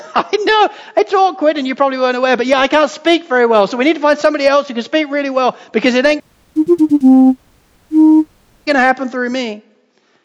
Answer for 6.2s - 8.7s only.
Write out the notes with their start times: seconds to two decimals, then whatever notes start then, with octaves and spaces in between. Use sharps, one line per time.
6.56 D#4
6.68 F4
6.79 D#4
6.90 D4
7.02 C4
7.92 D#4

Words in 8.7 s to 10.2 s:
going to happen through me.